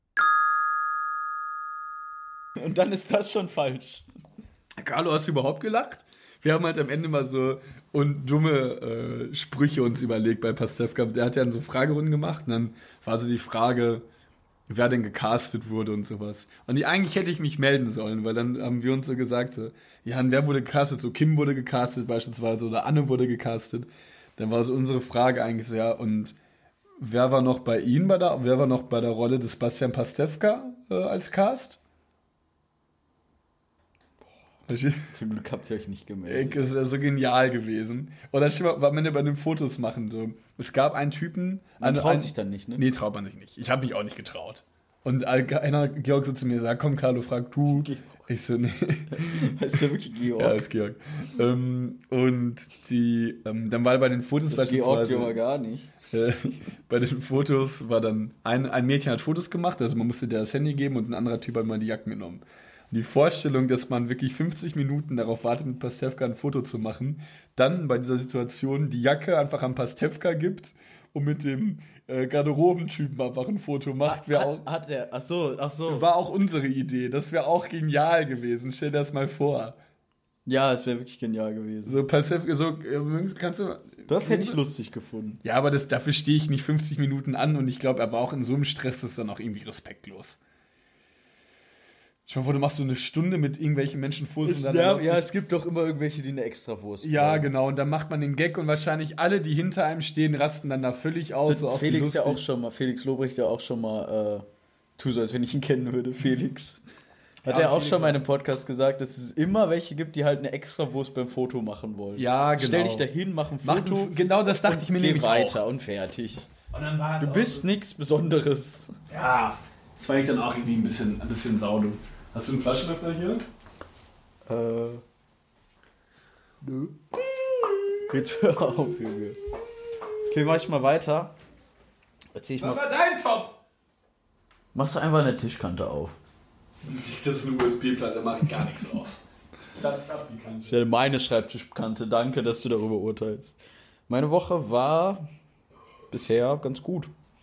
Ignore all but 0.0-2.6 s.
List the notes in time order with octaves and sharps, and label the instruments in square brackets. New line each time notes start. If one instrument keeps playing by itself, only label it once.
[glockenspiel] D#6 F6 G#6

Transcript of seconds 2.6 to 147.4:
Und dann ist das schon falsch. Carlo, hast du überhaupt gelacht? Wir haben halt am Ende mal so und dumme äh, Sprüche uns überlegt bei Pastewka. Der hat ja dann so Fragerunden gemacht und dann war so die Frage, wer denn gecastet wurde und sowas. Und die, eigentlich hätte ich mich melden sollen, weil dann haben wir uns so gesagt, so, ja, wer wurde gecastet? So Kim wurde gecastet beispielsweise oder Anne wurde gecastet. Dann war so unsere Frage eigentlich so, ja, und wer war noch bei Ihnen bei der, wer war noch bei der Rolle des Bastian Pastewka äh, als Cast? Zum Glück habt ihr euch nicht gemeldet. Das ist ja so genial gewesen. Oder stell mal, wenn wir bei den Fotos machen, so. Es gab einen Typen. Man einen- traut einen- sich dann nicht, ne? Nee, traut man sich nicht. Ich habe mich auch nicht getraut. Und einer, Georg so zu mir sagt, komm, Carlo, frag du. Ich so, nee. Heißt ja wirklich Georg. Ja, ist Georg. Ähm, und die, ähm, dann war bei den Fotos das Georg beispielsweise. aber gar nicht. Äh, bei den Fotos war dann ein, ein Mädchen hat Fotos gemacht, also man musste dir das Handy geben und ein anderer Typ hat mal die Jacken genommen. Die Vorstellung, dass man wirklich 50 Minuten darauf wartet, mit Pastewka ein Foto zu machen, dann bei dieser Situation die Jacke einfach an Pastewka gibt und mit dem äh, Garderobentypen einfach ein Foto macht, wäre auch, Hat, der. Ach so, ach so. war auch unsere Idee. Das wäre auch genial gewesen. Stell dir das mal vor. Ja, es wäre wirklich genial gewesen. So Pastewka, so, äh, kannst du. Das hätte ich lustig gefunden. Ja, aber das, dafür stehe ich nicht 50 Minuten an und ich glaube, er war auch in so einem Stress, das ist dann auch irgendwie respektlos. Schau vor, du machst so eine Stunde mit irgendwelchen Menschen Fuß und dann ja, sich- es gibt doch immer irgendwelche, die eine Extrawurst ja, wollen. genau. Und dann macht man den Gag und wahrscheinlich alle, die hinter einem stehen, rasten dann da völlig aus. so Felix ja auch schon mal, Felix Lobrecht ja auch schon mal, äh, tu so, als wenn ich ihn kennen würde, Felix. Hat Ja, er auch Felix schon mal in einem Podcast gesagt, dass es immer welche gibt, die halt eine Extrawurst beim Foto machen wollen. Ja, genau. Stell dich dahin, mach ein Mach Foto. ein F- genau das dachte ich mir geh nämlich weiter auch. und fertig. Und dann war es Du bist nichts Besonderes. Ja. Das fand ich dann auch irgendwie ein bisschen, ein bisschen saudu. Hast du einen Flaschenöffner hier? Äh. Nö. Jetzt hör auf, Junge. Okay, mach ich mal weiter. Erzähl ich Was mal. war dein Top? Machst du einfach eine Tischkante auf. Das ist eine USB-Platte, da mache ich gar nichts auf. Platz ab die Kante. Das ist ja meine Schreibtischkante. Danke, dass du darüber urteilst. Meine Woche war bisher ganz gut.